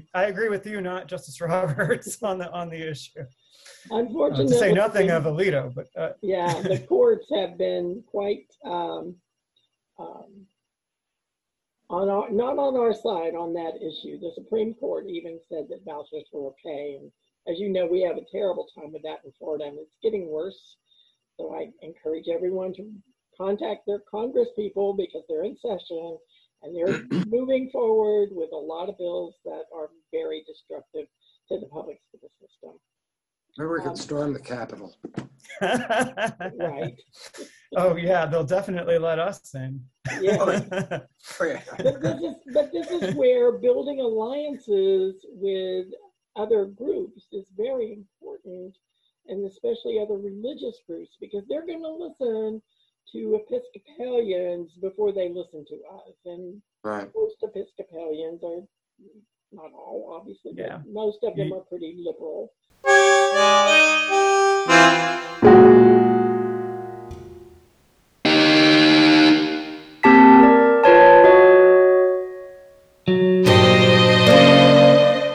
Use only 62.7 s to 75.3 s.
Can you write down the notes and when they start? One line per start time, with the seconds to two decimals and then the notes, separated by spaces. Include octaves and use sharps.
62.86 G4 C#5
63.34 G#3 D5
63.66 D#4 D#5
64.11 G4
64.69 E3 C4 F4
65.42 A#2 G#3 F#4
68.26 D#4 G4
70.03 A#3 C4 G4 A5 B6
70.40 A#4 D5
70.84 F4 B4 C#5 A5
71.24 F#4 C#5 D#5
73.08 F#3
73.46 G2 A#2 D#3 D4 G4 C5 D#5
74.27 C#3 A#3 D5